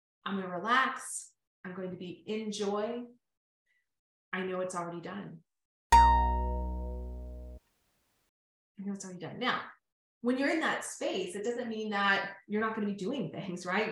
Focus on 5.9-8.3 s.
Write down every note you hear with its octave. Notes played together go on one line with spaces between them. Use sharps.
B1 A#5